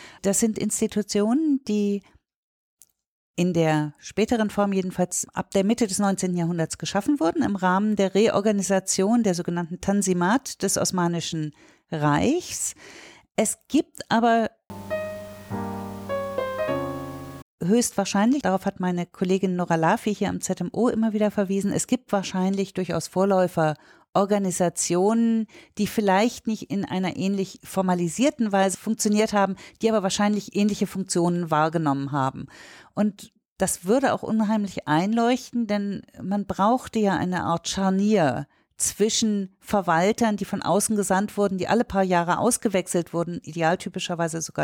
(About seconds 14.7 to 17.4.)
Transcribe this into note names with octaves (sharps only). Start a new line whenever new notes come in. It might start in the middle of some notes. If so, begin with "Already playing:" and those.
Already playing: G2 F3 G#3
D#5
G2 G3 A#3
C#5
C5
D#5
F2 C#3 F3 C#5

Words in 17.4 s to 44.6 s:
höchstwahrscheinlich, darauf hat meine Kollegin Nora Lafi hier am ZMO immer wieder verwiesen, es gibt wahrscheinlich durchaus Vorläufer Organisationen, die vielleicht nicht in einer ähnlich formalisierten Weise funktioniert haben, die aber wahrscheinlich ähnliche Funktionen wahrgenommen haben. Und das würde auch unheimlich einleuchten, denn man brauchte ja eine Art Scharnier zwischen Verwaltern, die von außen gesandt wurden, die alle paar Jahre ausgewechselt wurden, idealtypischerweise sogar